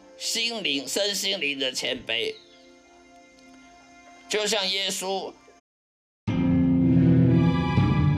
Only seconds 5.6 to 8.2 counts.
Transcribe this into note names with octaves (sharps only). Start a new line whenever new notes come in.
D1 F2 C4
B2 E3
G#5 B5 D6
F#2 D3